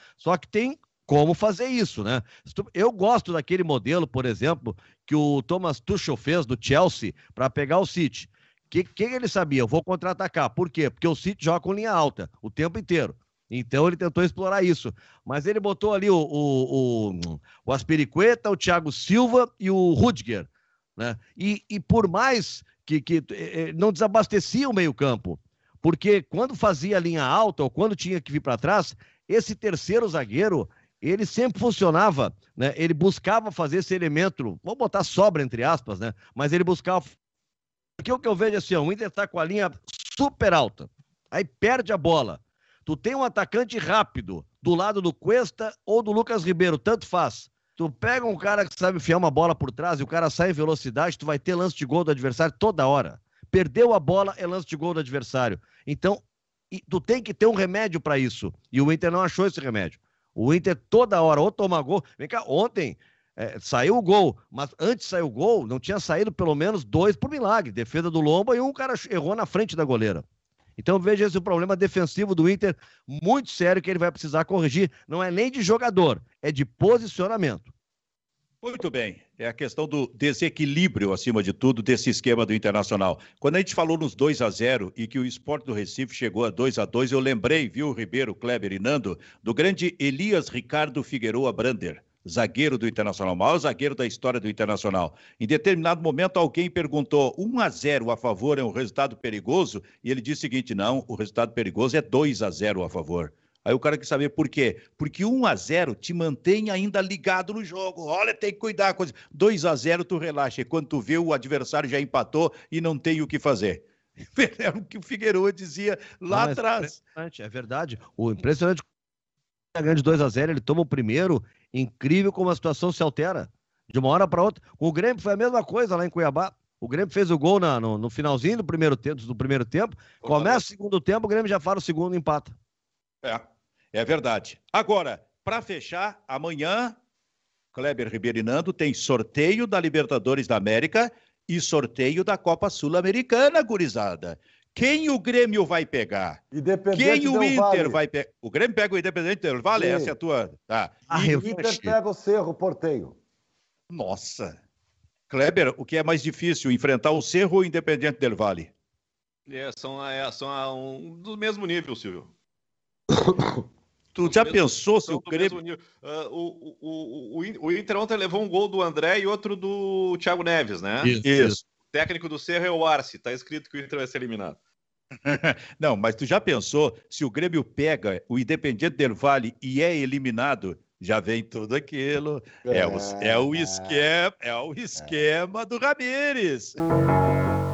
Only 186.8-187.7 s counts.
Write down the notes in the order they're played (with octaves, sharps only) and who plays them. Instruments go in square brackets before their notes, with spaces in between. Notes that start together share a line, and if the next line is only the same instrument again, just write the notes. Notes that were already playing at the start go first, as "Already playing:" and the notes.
Already playing: [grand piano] E3
F#1
F#2
F#1
F#1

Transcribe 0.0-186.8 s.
Só que tem como fazer isso, né? Eu gosto daquele modelo, por exemplo, que o Thomas Tuchel fez do Chelsea para pegar o City. O que, que ele sabia? Eu vou contra-atacar. Por quê? Porque o City joga com linha alta o tempo inteiro. Então ele tentou explorar isso. Mas ele botou ali o, o, o, o o Thiago Silva e o Rudiger. Né? E, e por mais que, que eh, eh, não desabastecia o meio-campo, porque quando fazia linha alta ou quando tinha que vir para trás, esse terceiro zagueiro ele sempre funcionava, né? Ele buscava fazer esse elemento, vou botar sobra entre aspas, né? Mas ele buscava. Porque o que eu vejo é assim, ó, o Inter tá com a linha super alta, aí perde a bola. Tu tem um atacante rápido do lado do Cuesta ou do Lucas Ribeiro, tanto faz. Tu pega um cara que sabe enfiar uma bola por trás e o cara sai em velocidade, tu vai ter lance de gol do adversário toda hora. Perdeu a bola, é lance de gol do adversário. Então, tu tem que ter um remédio para isso. E o Inter não achou esse remédio. O Inter toda hora ou toma gol. Vem cá, ontem é, saiu o gol, mas antes saiu o gol, não tinha saído pelo menos dois por milagre. Defesa do Lomba e um cara errou na frente da goleira. Então veja esse problema defensivo do Inter muito sério que ele vai precisar corrigir. Não é nem de jogador, é de posicionamento. Muito bem. É a questão do desequilíbrio, acima de tudo, desse esquema do Internacional. Quando a gente falou nos 2 a 0 e que o esporte do Recife chegou a 2 a 2 eu lembrei, viu, Ribeiro, Kleber e Nando, do grande Elias Ricardo Figueroa Brander, zagueiro do Internacional, maior zagueiro da história do Internacional. Em determinado momento, alguém perguntou: 1 a 0 a favor é um resultado perigoso? E ele disse o seguinte: não, o resultado perigoso é 2 a 0 a favor. Aí o cara quer saber por quê? Porque 1 a 0 te mantém ainda ligado no jogo. Olha, tem que cuidar. Coisa. 2 a 0 tu relaxa. E quando tu vê o adversário já empatou e não tem o que fazer. É o que o Figueiredo dizia lá não, atrás. É, é verdade. O impressionante a grande 2 a 0 ele toma o primeiro. Incrível como a situação se altera. De uma hora para outra. O Grêmio foi a mesma coisa lá em Cuiabá. O Grêmio fez o gol na, no, no, finalzinho do primeiro, tempo, do primeiro tempo. Começa o segundo tempo, o Grêmio já faz o segundo empata. É, é verdade. Agora, para fechar, amanhã, Kleber Ribeiro e Nando tem sorteio da Libertadores da América e sorteio da Copa Sul-Americana, gurizada. Quem o Grêmio vai pegar? Quem o Inter vale. vai pegar? O Grêmio pega o Independente Del Vale, Sim. essa é a tua. Tá. Ah, e o Inter pega o Cerro Porteio. Nossa. Kleber, o que é mais difícil, enfrentar o Cerro ou o Independente Del Vale? É, são, é, são um, do mesmo nível, Silvio. Tu já pensou se o Grêmio. Uh, o, o, o, o, Inter ontem levou um gol do André e outro do Thiago Neves, né? Isso. Isso. O técnico do Cerro é o Arce. Tá escrito que o Inter vai ser eliminado. Não, mas tu já pensou se o Grêmio pega o Independiente del Vale e é eliminado? Já vem tudo aquilo. É, é o, é o esquema, é o esquema do Ramires.